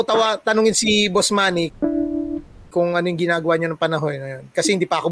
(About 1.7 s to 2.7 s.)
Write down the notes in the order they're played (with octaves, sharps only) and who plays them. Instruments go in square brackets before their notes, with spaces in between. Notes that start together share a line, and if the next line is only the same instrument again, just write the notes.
[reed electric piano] D4 E4